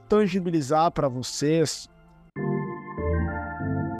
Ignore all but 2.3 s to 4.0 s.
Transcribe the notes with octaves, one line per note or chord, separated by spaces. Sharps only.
D3 G3 A#3 F4 A5 C6
E2 E3 A3 D4 A5 C6
G5 A#5
F5 A5
G2 D3 A3 C4 E4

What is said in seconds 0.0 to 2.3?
tangibilizar para vocês,